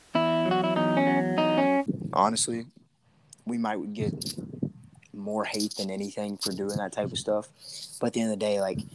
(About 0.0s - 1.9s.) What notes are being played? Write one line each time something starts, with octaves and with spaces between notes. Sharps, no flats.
E2 E4
F#3
F#4
E4
E2 D#4
C#4
F#3
E2 D#4
C#4